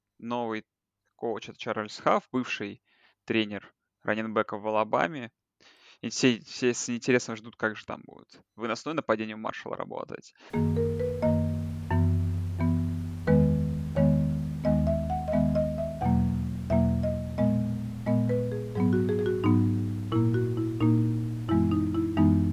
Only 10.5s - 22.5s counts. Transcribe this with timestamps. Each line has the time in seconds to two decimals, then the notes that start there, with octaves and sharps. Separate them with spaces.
10.53 F#2 D#3 A#3 G#4
10.77 A#4
11.00 B4
11.22 F#2 D#3 A#3 D#5
11.91 F#2 E3 B3
12.59 F#2 E3 B3
13.27 E2 D#3 G#3 B3 B4
13.95 E2 D#3 G#3 B3 C#5
14.64 D#2 D#3 G#3 B3 D#5
14.87 E5
15.10 F#5
15.28 D#5
15.32 D#2 D#3 G#3 B3 E5
15.55 D#5
15.78 E5
16.01 E2 B2 F#3 A#3 F#5
16.70 E2 B2 F#3 A#3 E5
17.03 D#5
17.38 A#2 G#3 B3 D#5
18.06 A#2 G#3 B3 D#5
18.29 B4
18.52 G#4
18.75 G#2 F#3 B3 G#4
18.93 F#4
19.09 G#4
19.19 G#4
19.26 F#4
19.43 G#2 F#3 B3 D#4
20.12 A#2 A#3 E4
20.34 F#4
20.57 E4
20.81 A#2 A#3 D#4
21.49 F#2 E3 G#3 B3 E4
21.71 D#4
21.95 E4
22.17 F#2 E3 G#3 B3 D#4